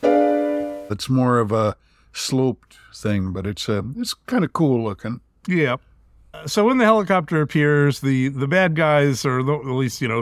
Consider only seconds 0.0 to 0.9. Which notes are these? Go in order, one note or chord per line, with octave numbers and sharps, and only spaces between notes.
D4 G#4 B4 D5 F5